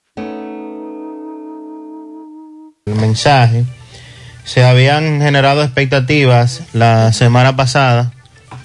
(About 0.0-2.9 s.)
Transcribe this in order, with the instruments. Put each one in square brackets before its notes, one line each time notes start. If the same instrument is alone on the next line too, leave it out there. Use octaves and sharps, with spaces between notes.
[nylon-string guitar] A3 B3 C#4 [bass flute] D#4